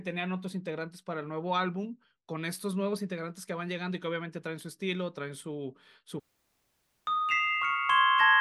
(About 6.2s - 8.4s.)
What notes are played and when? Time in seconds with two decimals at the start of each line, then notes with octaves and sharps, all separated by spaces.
7.07 D#6
7.29 B6 C7 E7 F7
7.62 C#6 F6 C#7
7.89 C6 C#6 G#6 E7 G7
8.18 A5 G#6 A#6 E7 G7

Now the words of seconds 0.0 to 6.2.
tenían otros integrantes para el nuevo álbum con estos nuevos integrantes que van llegando y que obviamente traen su estilo, traen su, su